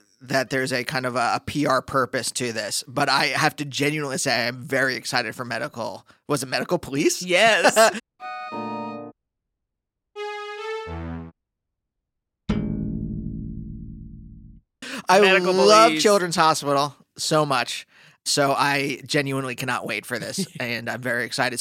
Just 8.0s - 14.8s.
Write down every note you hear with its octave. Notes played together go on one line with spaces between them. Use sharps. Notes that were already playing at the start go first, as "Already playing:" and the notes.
D#5 F#5
A#2 D3 A3 A#5
G#4
A4
E2
D#1 A1 G#3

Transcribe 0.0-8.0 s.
that there's a kind of a, a PR purpose to this, but I have to genuinely say I'm very excited for medical. Was it medical police? Yes,